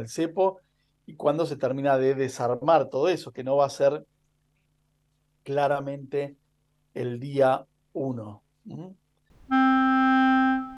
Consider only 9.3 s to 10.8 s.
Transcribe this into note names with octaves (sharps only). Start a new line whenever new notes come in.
C4